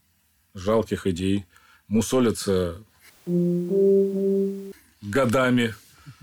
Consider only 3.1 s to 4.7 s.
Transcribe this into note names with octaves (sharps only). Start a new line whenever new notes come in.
F3
G3
G3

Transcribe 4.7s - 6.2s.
годами,